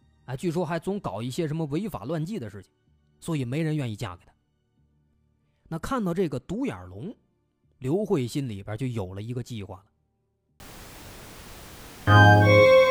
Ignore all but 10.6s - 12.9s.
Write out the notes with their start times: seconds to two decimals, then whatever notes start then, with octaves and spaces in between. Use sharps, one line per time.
12.07 F2 G#2 G#5 G6
12.42 C5 C#6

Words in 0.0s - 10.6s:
哎，据说还总搞一些什么违法乱纪的事情，所以没人愿意嫁给他。那看到这个独眼龙。刘慧心里边就有了一个计划了。